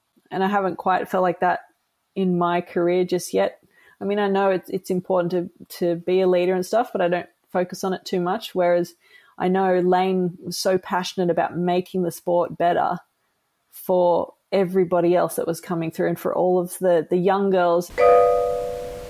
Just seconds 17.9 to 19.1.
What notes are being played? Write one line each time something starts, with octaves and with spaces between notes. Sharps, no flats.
B4 C#5 D5 F5 D#6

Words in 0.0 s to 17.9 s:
and I haven't quite felt like that in my career just yet. I mean, I know it's it's important to to be a leader and stuff, but I don't focus on it too much. Whereas I know Layne was so passionate about making the sport better for everybody else that was coming through and for all of the the young girls